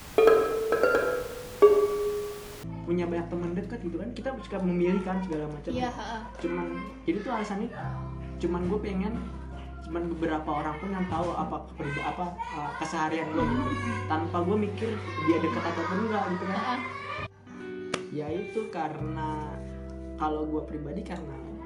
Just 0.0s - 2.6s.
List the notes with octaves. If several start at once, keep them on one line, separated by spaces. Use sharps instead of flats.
A4
A#4
A#4
B4
A#4
G#4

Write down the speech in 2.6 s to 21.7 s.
punya banyak teman dekat gitu kan. Kita suka memilih kan segala macam. Ah, ah. cuman jadi tuh alasannya cuman gue pengen cuman beberapa orang pun yang tahu apa keperba- apa uh, keseharian gue gitu. Tanpa gue mikir dia dekat ataupun enggak gitu kan. Ah, ah. ya itu karena kalau gue pribadi karena